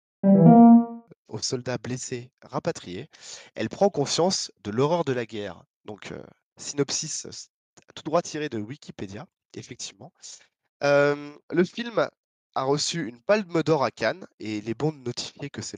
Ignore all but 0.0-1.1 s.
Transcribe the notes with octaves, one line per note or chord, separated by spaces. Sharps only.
G3
E3
A#3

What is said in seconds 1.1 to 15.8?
aux soldats blessés rapatriés. Elle prend conscience de l'horreur de la guerre. Donc, euh, synopsis s- tout droit tiré de Wikipédia, effectivement. Le film a reçu une palme d'or à Cannes et il est bon de notifier que c'est